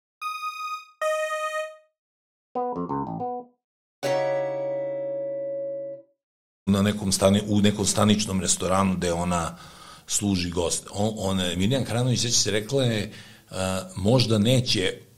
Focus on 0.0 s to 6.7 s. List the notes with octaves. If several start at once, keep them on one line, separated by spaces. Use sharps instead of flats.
D#6
D#5
B3
F2
C#2
A1
B3
C#3 D#4 E4 G4 C#5 F#5